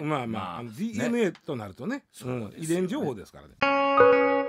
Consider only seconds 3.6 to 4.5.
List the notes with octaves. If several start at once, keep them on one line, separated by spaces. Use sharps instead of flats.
C#4
B4 D#6
C#4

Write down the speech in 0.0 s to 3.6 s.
まあまあ、まあ、DNA となるとね、うん、遺伝情報ですからね。